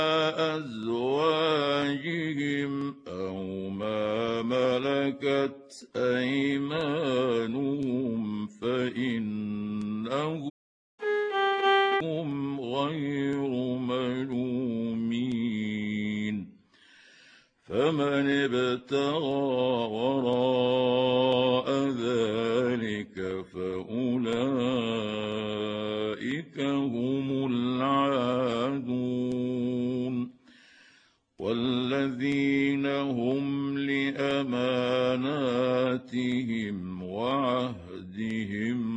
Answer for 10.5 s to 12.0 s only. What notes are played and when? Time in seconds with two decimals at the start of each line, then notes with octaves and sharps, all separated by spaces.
11.01 G#4
11.32 G4
11.62 G4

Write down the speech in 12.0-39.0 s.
غير ملومين فمن ابتغى وراء لاماناتهم وعهدهم